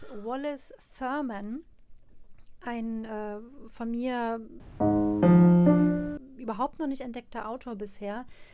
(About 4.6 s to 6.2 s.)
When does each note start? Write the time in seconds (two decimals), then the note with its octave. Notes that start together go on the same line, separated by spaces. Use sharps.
4.80 G#2
5.23 F3
5.66 D4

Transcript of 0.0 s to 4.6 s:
Wallace Thurman. Ein äh, von mir